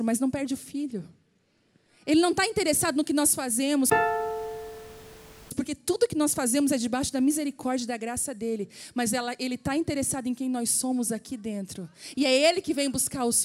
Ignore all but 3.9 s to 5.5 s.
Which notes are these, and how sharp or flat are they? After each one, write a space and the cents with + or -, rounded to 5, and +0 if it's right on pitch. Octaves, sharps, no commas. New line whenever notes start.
A4 +0 F5 +0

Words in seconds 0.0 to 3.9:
mas não perde o filho. Ele não está interessado no que nós fazemos,